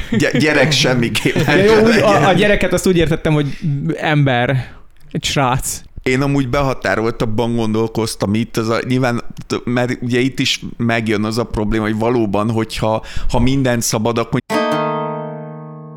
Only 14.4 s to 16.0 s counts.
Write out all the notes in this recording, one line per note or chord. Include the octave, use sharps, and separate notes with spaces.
A3 A#3 D#4
D#3